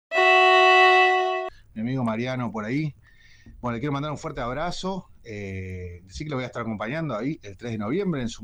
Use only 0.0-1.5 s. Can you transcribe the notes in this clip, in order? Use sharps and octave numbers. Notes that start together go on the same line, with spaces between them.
F#4 E5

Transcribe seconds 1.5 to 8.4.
mi amigo Mariano por ahí. Bueno, le quiero mandar un fuerte abrazo. Eh, decir que lo voy a estar acompañando ahí el 3 de noviembre en su